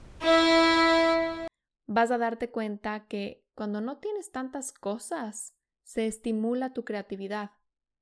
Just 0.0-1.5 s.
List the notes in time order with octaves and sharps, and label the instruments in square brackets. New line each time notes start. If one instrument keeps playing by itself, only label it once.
[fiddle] E4 E5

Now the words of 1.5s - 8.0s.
vas a darte cuenta que cuando no tienes tantas cosas, se estimula tu creatividad.